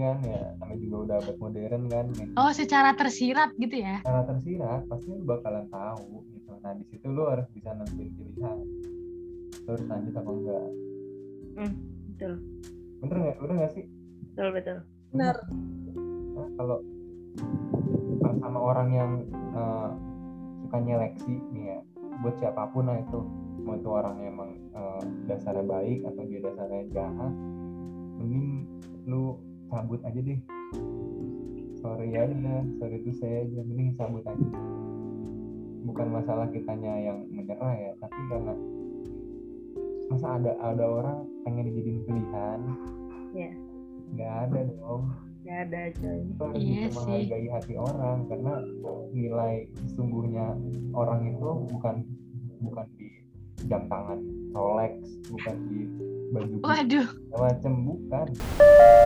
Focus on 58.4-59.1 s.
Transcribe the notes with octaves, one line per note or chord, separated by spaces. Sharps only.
D5
F5